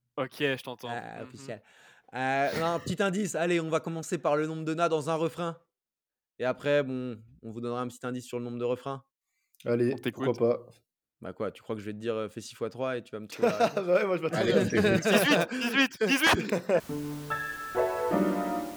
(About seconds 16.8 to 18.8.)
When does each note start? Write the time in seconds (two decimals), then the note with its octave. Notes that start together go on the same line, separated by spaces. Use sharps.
16.89 D3
17.30 E6 G#6 A6
17.75 F#4 A4 B4 C#5 E5 A5
18.11 F#3 G3 A#3 D4 D#4 F4